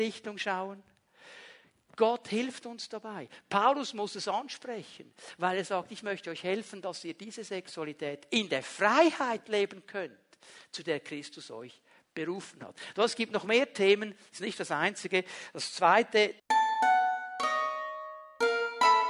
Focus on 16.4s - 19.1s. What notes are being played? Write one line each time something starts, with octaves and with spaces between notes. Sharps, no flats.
A5
F#5
C#5 D#5
A#4 F5
A4 E5 B5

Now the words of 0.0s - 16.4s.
Richtung schauen. Gott hilft uns dabei. Paulus muss es ansprechen, weil er sagt, ich möchte euch helfen, dass ihr diese Sexualität in der Freiheit leben könnt, zu der Christus euch berufen hat. Es gibt noch mehr Themen, ist nicht das einzige. Das zweite,